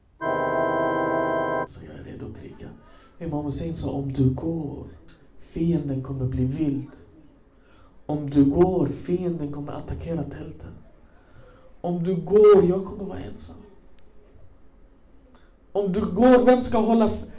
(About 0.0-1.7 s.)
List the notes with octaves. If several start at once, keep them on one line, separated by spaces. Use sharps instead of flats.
E2 C3 D#3 E4 C6 G6